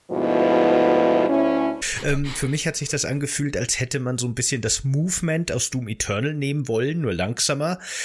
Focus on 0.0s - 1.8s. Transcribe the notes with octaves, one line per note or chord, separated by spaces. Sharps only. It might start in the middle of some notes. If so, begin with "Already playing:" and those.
D2 G#2 B2 F3 B3 E4
D2 C#4 E4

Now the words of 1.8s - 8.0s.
ähm, für mich hat sich das angefühlt, als hätte man so ein bisschen das Movement aus Doom Eternal nehmen wollen, nur langsamer